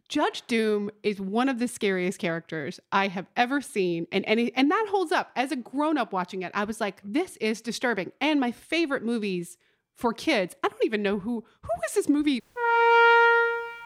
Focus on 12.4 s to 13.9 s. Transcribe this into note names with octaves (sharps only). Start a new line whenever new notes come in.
A#4